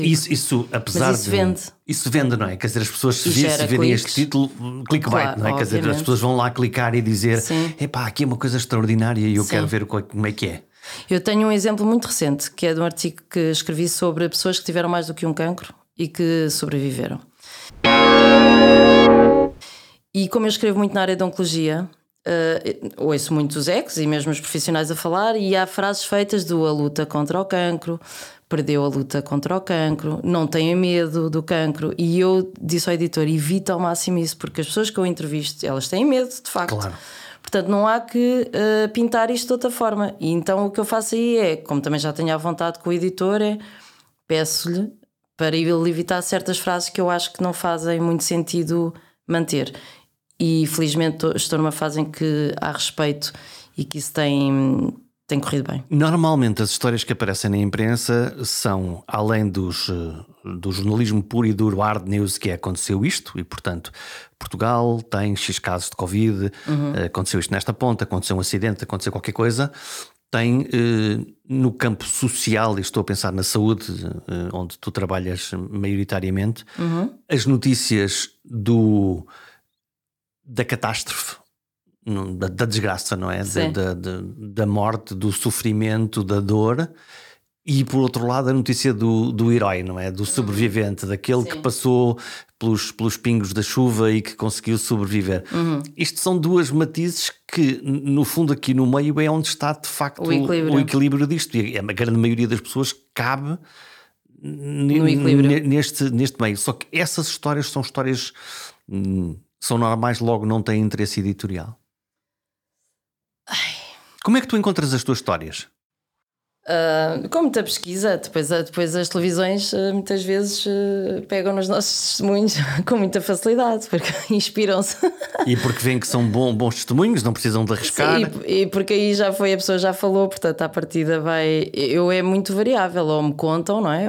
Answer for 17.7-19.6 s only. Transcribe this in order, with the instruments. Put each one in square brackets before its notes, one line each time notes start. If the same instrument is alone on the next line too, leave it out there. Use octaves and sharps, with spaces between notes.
[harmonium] D#2 C#4 [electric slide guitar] A#2 [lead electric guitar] C#5